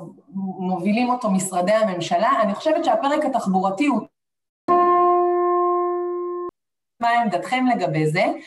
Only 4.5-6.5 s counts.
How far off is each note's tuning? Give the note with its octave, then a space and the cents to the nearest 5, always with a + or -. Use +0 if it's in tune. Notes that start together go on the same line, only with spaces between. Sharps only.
F4 +20